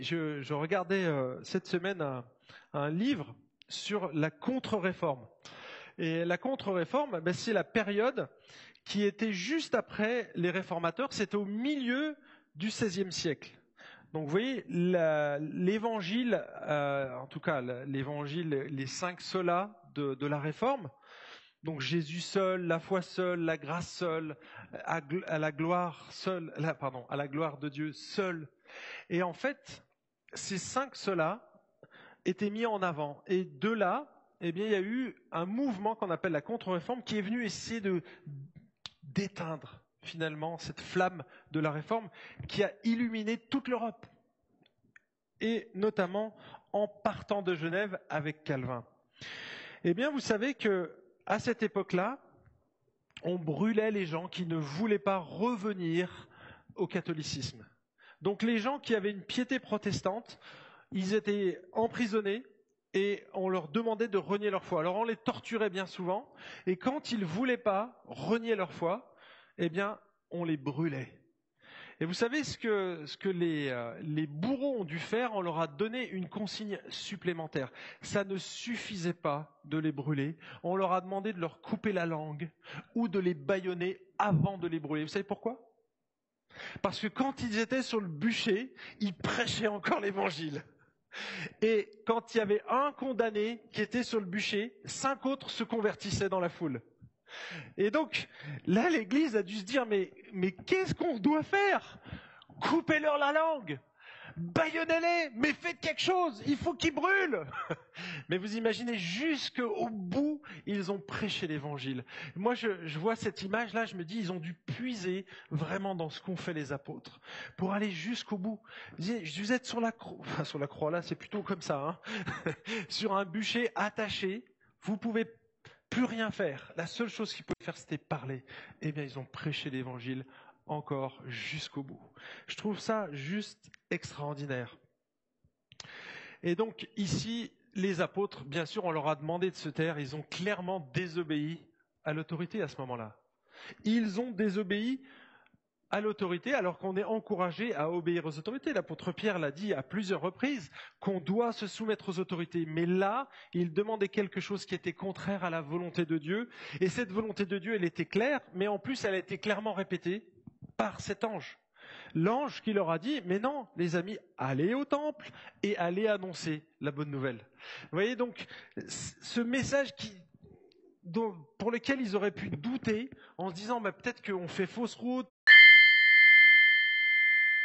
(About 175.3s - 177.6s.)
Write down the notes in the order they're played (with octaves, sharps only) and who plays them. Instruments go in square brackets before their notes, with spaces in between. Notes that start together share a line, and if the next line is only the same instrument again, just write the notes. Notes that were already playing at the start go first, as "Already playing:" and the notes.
[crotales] A6 A#6 C7 G7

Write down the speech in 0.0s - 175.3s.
Je, regardais euh, cette semaine un, livre sur la contre-réforme. Et la contre-réforme, ben, c'est la période qui était juste après les réformateurs, c'était au milieu du XVIe siècle. Donc vous voyez, l'évangile, euh, en tout cas l'évangile, les cinq solas de, de, la réforme, donc Jésus seul, la foi seule, la grâce seule, à, à la gloire seule, pardon, à la gloire de Dieu seul, et en fait, ces cinq ceux-là étaient mis en avant. Et de là, eh bien, il y a eu un mouvement qu'on appelle la contre-réforme qui est venu essayer de d'éteindre finalement cette flamme de la réforme qui a illuminé toute l'Europe. Et notamment en partant de Genève avec Calvin. Eh bien, vous savez que à cette époque-là, on brûlait les gens qui ne voulaient pas revenir au catholicisme. Donc les gens qui avaient une piété protestante, ils étaient emprisonnés et on leur demandait de renier leur foi. Alors on les torturait bien souvent, et quand ils voulaient pas renier leur foi, eh bien, on les brûlait. Et vous savez ce que, les, euh, les bourreaux ont dû faire? On leur a donné une consigne supplémentaire. Ça ne suffisait pas de les brûler. On leur a demandé de leur couper la langue ou de les bâillonner avant de les brûler. Vous savez pourquoi? Parce que quand ils étaient sur le bûcher, ils prêchaient encore l'évangile. Et quand il y avait un condamné qui était sur le bûcher, cinq autres se convertissaient dans la foule. Et donc, là, l'Église a dû se dire, mais, qu'est-ce qu'on doit faire? Coupez-leur la langue Baillonnez-les Mais faites quelque chose Il faut qu'ils brûlent Mais vous imaginez, jusqu'au bout, ils ont prêché l'Évangile. Moi, je, vois cette image-là, je me dis, ils ont dû puiser vraiment dans ce qu'ont fait les apôtres, pour aller jusqu'au bout. Vous êtes sur la croix, enfin sur la croix là, c'est plutôt comme ça, hein sur un bûcher attaché, vous pouvez plus rien faire. La seule chose qu'ils pouvaient faire, c'était parler. Eh bien, ils ont prêché l'évangile encore jusqu'au bout. Je trouve ça juste extraordinaire. Et donc, ici, les apôtres, bien sûr, on leur a demandé de se taire. Ils ont clairement désobéi à l'autorité à ce moment-là. Ils ont désobéi à l'autorité alors qu'on est encouragé à obéir aux autorités. L'apôtre Pierre l'a dit à plusieurs reprises qu'on doit se soumettre aux autorités. Mais là, il demandait quelque chose qui était contraire à la volonté de Dieu. Et cette volonté de Dieu, elle était claire, mais en plus, elle a été clairement répétée par cet ange. L'ange qui leur a dit, mais non, les amis, allez au temple et allez annoncer la bonne nouvelle. Vous voyez donc, ce message pour lesquels ils auraient pu douter en se disant bah, peut-être qu'on fait fausse route,